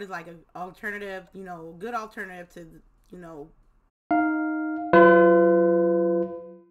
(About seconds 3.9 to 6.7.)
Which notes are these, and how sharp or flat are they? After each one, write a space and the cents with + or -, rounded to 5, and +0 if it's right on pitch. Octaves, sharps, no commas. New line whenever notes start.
D#4 +0 F5 +0
F#3 +0 F4 -30 B4 +40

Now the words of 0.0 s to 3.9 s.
is like an alternative. You know, good alternative to you know